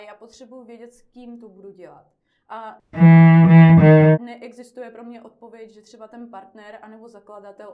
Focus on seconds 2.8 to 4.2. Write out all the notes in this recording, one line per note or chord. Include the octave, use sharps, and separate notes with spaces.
E3
E3
D#3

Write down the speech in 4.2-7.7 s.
neexistuje pro mě odpověď, že třeba ten partner anebo zakladatel